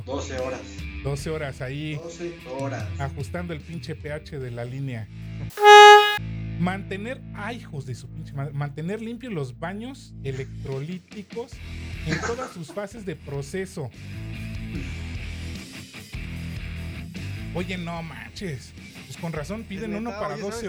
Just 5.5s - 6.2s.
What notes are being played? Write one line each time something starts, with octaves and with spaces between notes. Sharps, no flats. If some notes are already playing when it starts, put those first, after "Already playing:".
G#4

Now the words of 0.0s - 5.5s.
12 horas. 12 horas ahí 12 horas. ajustando el pinche pH de la línea.